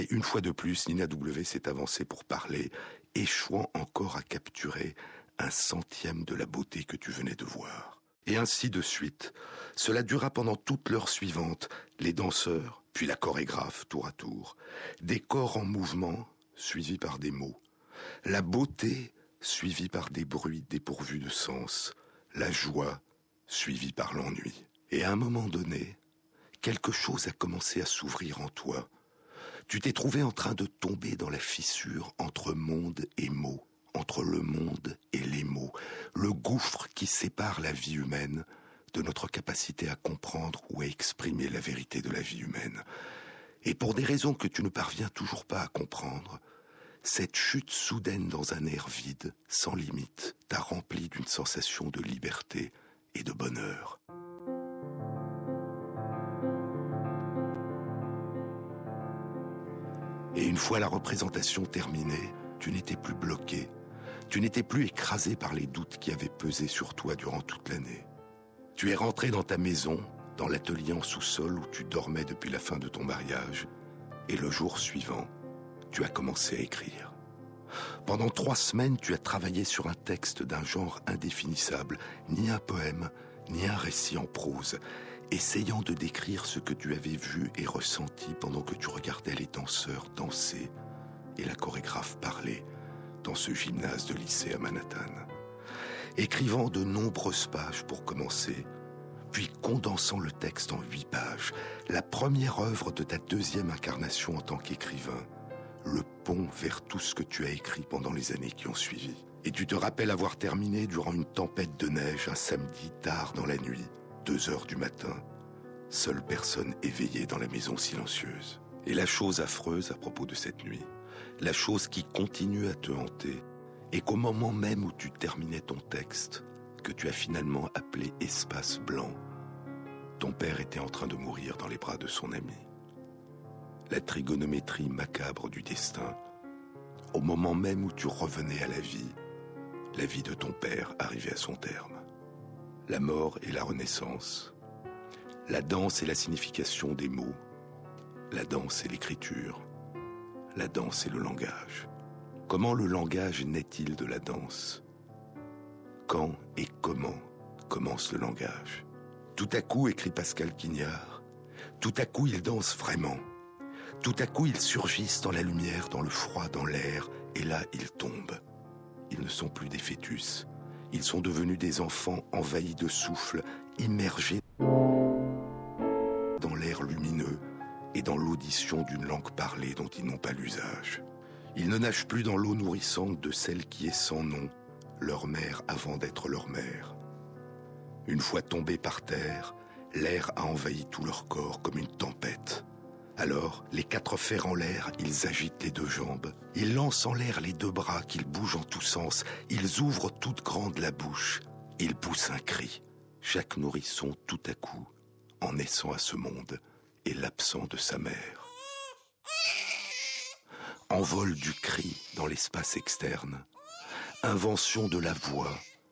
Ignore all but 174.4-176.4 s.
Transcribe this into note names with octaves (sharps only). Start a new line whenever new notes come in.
C3 A3 D4 F4 G#4
A#3 C#4 E4 A4